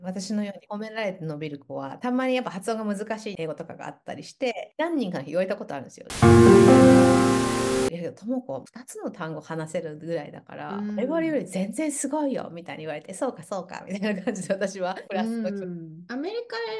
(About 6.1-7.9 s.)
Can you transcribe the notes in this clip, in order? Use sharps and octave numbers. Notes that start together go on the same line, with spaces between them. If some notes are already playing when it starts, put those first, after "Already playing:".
A#2
G3
C4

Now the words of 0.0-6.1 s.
私のように褒められて伸びる子は、たまにやっぱ発音が難しい英語とかがあったりして、何人かに言われたことあるんですよ。